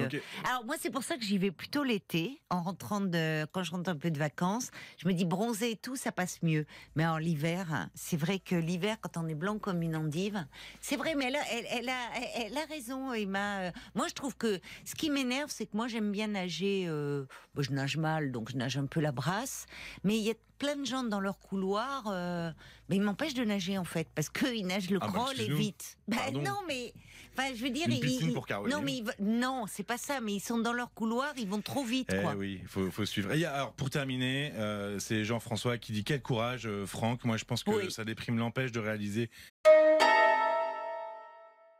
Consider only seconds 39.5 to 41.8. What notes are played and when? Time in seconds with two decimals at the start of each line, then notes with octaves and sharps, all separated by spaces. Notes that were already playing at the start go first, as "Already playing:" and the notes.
39.65 D#4
40.00 A4 E5 A#5